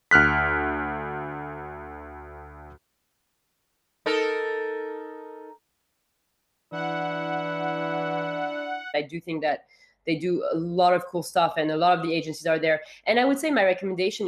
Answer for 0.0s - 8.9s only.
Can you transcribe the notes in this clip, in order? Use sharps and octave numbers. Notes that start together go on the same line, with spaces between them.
D2 F6 F#6 B6
D#4 A4 A#4
E3 D4 E4 F#5